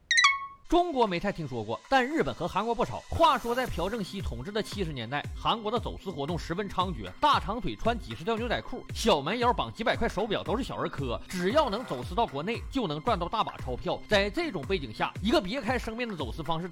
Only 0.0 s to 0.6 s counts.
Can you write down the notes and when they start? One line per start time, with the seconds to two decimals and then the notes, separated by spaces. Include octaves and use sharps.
0.11 A#6
0.17 B6
0.24 C#6